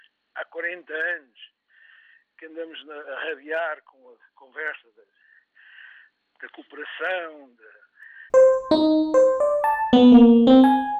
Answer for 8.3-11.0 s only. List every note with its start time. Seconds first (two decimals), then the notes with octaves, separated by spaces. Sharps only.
8.34 C5
8.71 D#4
9.14 C5
9.40 D5
9.64 A5
9.93 B3
10.12 A#3
10.47 C4
10.64 G#5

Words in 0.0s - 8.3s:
há 40 anos que andamos a rabiar com a conversa da, da cooperação, da,